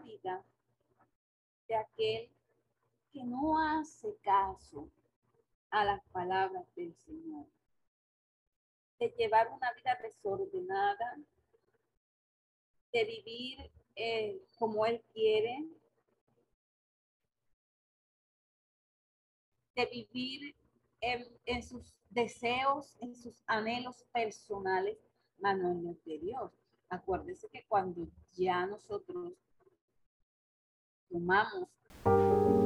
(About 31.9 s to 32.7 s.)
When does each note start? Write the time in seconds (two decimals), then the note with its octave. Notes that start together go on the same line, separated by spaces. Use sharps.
32.05 G2 G4 A#4
32.31 G#4
32.44 G3 A#3 C#4